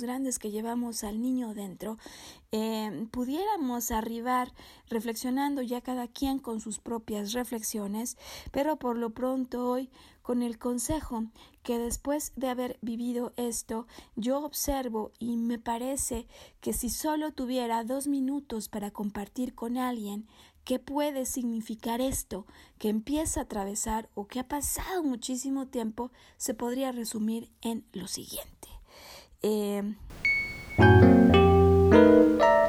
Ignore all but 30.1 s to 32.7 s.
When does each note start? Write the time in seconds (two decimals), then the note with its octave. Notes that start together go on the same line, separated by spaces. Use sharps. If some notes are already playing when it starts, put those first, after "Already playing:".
30.25 C#7
30.78 F#2 A2 F#4 G#5 G6
31.02 F#3 A#3 C4
31.29 F2 G4
31.92 A3 D#4 A#4 B4
32.40 D5 E5 A#5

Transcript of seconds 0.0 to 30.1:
grandes que llevamos al niño dentro, eh, pudiéramos arribar reflexionando ya cada quien con sus propias reflexiones, pero por lo pronto hoy con el consejo que después de haber vivido esto, yo observo y me parece que si solo tuviera dos minutos para compartir con alguien qué puede significar esto que empieza a atravesar o que ha pasado muchísimo tiempo, se podría resumir en lo siguiente. Eh,